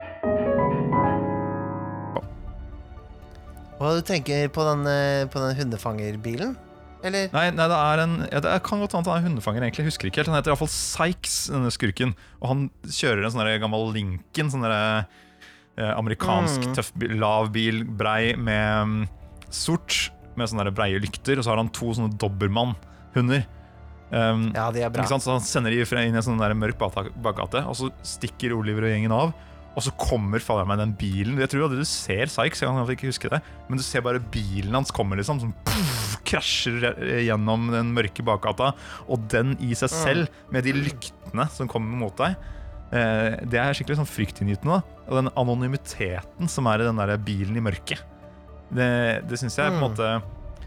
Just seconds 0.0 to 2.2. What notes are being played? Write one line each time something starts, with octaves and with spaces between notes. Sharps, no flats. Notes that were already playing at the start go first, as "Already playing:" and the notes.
Already playing: E5
B1 A#2 G#3 D#5
C#5
D#2 C#3 F#3 B3 B5
G#2 F#3 C#4 E4 B5
G#5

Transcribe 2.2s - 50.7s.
på. Og du tenker på den, eh, på den hundefangerbilen? Eller? Nei, nei det er en ja, Det kan godt hende han er hundefanger, egentlig. Jeg husker ikke helt. Han heter iallfall Sykes, denne skurken. Og han kjører en sånn der gammel Lincoln, sånn derre eh, amerikansk Mm. tøff bil, lav bil, brei, med mm, sort, med sånne der breie lykter. Og så har han to sånne dobbermann-hunder. Um, Ja, de er bra. Så Han sender de fra inn i en sånn mørk bakgate, og så stikker Oliver og gjengen av. Og så kommer fader meg den bilen. Jeg tror aldri du ser Sykes, jeg kan ikke huske det. Men du ser bare bilen hans kommer, liksom. Som puff, krasjer eh, gjennom den mørke bakgata. Og den i seg selv, med de lyktene som kommer mot deg, eh, det er skikkelig sånn fryktinngytende. Og den anonymiteten som er i den der bilen i mørket. Det, det syns jeg på en Mm. måte